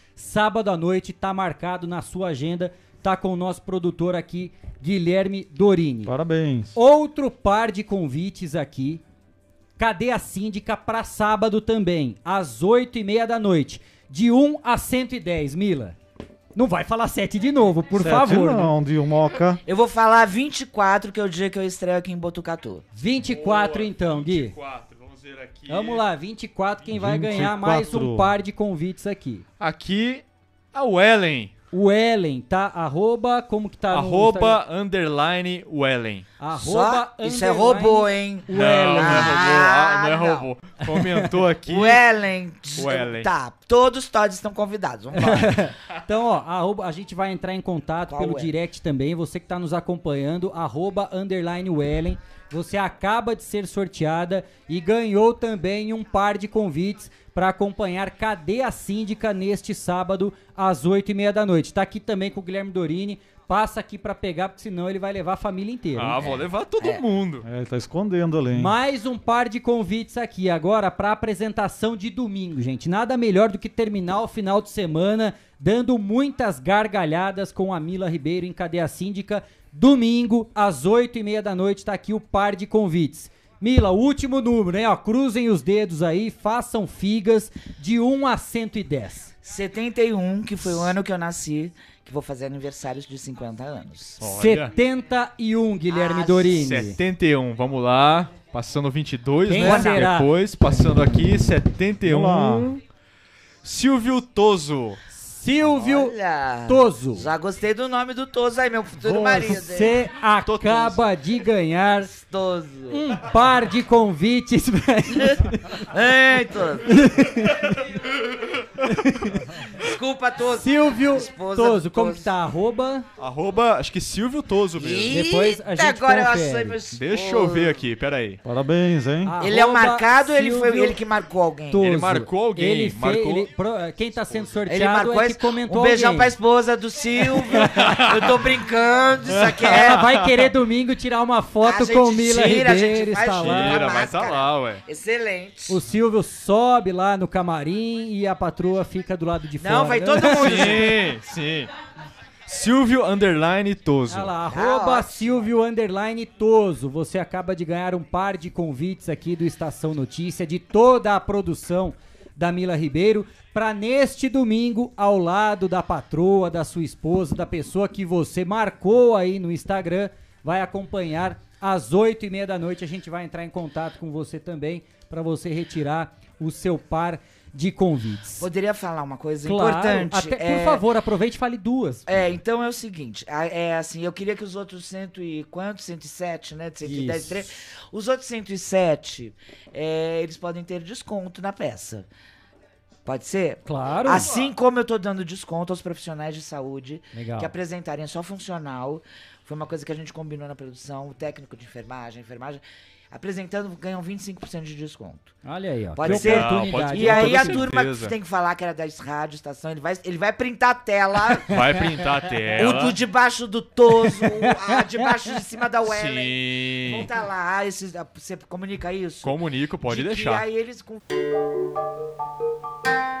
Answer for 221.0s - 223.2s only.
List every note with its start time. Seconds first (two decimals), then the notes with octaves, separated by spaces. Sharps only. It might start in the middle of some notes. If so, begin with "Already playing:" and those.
221.10 D3 F#4
221.31 A4 D#5 G5 D6
221.54 F#4
221.76 A4 D#5 G5 D6
221.97 A#4
222.19 F#5 A5 D6
222.40 A#4
222.63 F#5 A5 D6
222.84 C4 A#4